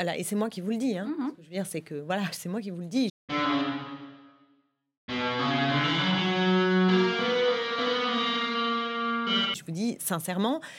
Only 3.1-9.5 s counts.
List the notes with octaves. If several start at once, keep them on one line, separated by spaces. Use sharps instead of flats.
D3
C#3
B2
C#3
D3
E3
F#3
F#3
A#3
B3
A#3
B3
A#3
G3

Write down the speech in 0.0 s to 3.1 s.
et c'est moi qui vous le dis. hein. Ce que je veux dire, c'est que voilà, c'est moi qui vous le dis.